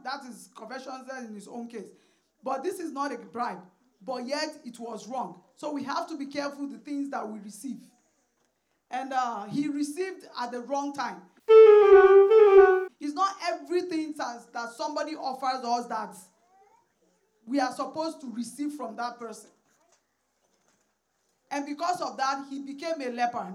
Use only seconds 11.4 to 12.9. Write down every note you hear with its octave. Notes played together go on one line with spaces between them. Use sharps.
A4
G#4
G4
F#4
G4
A4
G#4
G4
F#4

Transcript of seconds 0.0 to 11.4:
That is confession in his own case. But this is not a bribe but yet it was wrong. So we have to be careful the things that we receive. And uh, he received at the wrong time.